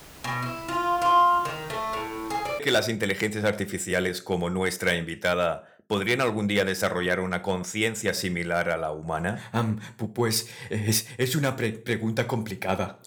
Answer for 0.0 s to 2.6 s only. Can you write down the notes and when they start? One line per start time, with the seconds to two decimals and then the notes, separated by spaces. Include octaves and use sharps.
0.24 B2
0.42 E4
0.68 F4
1.02 F4
1.45 D#3
1.70 A3
1.93 A2
2.30 G#4
2.45 D5